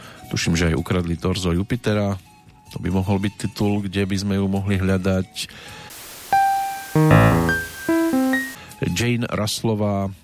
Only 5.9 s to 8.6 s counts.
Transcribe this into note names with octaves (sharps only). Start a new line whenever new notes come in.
G5
D#3
A1
E2
G6
E4
C4
A#6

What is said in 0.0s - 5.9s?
tuším, že aj ukradli torzo Jupitera, to by mohol byť titul, kde by sme ju mohli hľadať.